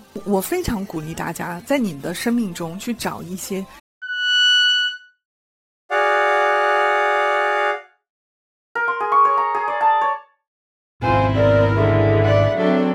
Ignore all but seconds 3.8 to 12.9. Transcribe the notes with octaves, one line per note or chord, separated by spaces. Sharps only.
F#6
F#4 G#4 D5 F5 F#5
A#4
C6
G#4
C#6
C#5
A#5
G#4
D5
A5
C#5
G#1 B2 C4 E4 F4 C5 G#5
B3 A#4 D5
D3 E3 G#3 E5
D5 F#5
F#3 C4 D4 A4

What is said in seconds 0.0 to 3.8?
我非常鼓励大家在你的生命中去找一些